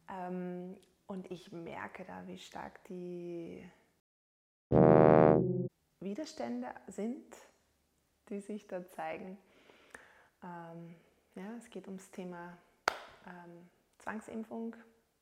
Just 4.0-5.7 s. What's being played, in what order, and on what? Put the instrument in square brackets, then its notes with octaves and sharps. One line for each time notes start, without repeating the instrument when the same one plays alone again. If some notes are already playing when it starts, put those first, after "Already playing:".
[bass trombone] D#2 [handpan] C3 F3 F#3